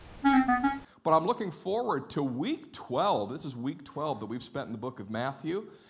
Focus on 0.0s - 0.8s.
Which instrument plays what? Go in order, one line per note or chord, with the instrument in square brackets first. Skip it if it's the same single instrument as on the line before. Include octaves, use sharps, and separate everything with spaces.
[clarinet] C#4
C4
B3
C#4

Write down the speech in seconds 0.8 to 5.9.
But I'm looking forward to week 12. This is week 12 that we've spent in the book of Matthew